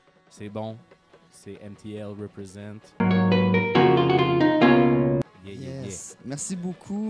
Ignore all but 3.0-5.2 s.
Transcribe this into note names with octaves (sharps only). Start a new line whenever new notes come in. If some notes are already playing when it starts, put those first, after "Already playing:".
Already playing: G#2 F#3 A#3
C#5
B4
A#4
F2 C#3 F3 A#3 F#4
F4
F#4
F4
D#4
C#2 B2 A#3 C#4 F4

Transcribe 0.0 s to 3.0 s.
C'est bon. C'est MTL Represent.